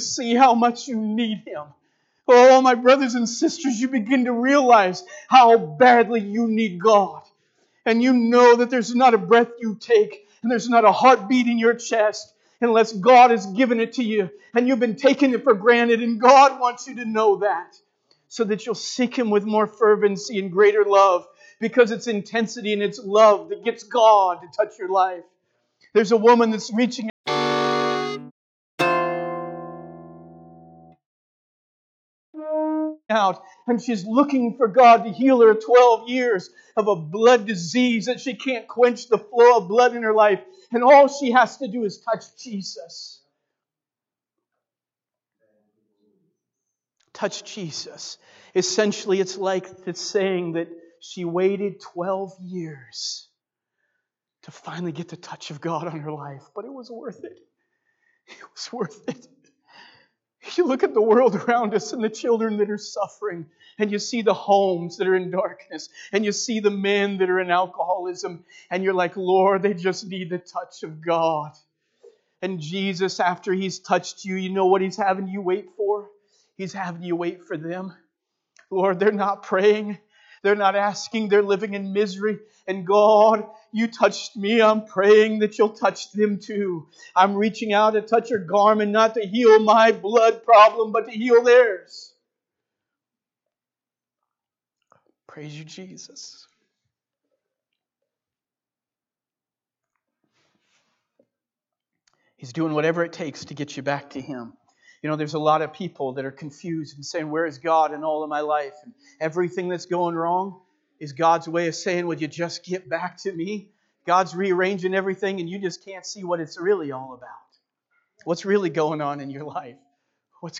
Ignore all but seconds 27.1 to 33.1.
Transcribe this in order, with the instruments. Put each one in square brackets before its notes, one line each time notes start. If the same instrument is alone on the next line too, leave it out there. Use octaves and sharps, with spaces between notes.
[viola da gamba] D3 B3 [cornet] F#4 [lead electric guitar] G#4 A5 [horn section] A#4 D5
[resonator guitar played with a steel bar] E2 F4 C5
[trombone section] D#4